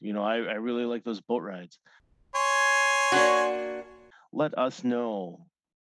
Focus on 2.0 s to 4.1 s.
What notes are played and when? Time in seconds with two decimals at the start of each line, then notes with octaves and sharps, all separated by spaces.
2.35 C#5 G#5 C6
3.12 A#3 D4 F#4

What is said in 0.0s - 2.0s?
You know i, I really like those boat rides.